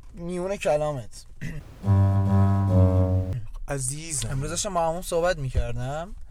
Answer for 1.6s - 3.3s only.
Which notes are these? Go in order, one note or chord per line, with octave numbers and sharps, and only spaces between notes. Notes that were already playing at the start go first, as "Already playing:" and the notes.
G2
G2
F#2